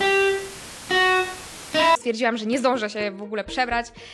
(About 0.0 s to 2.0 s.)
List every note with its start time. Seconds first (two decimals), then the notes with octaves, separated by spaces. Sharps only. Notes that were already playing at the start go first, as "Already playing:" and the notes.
0.01 G4
0.91 F#4
1.74 D#4
1.79 E4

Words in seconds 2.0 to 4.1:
stwierdziłam, że nie zdążę się w ogóle przebrać